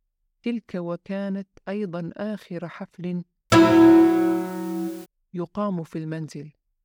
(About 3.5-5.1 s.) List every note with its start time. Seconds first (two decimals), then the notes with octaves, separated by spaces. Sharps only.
3.52 F#3 E4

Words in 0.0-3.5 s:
تلك وكانت أيضا آخر حفل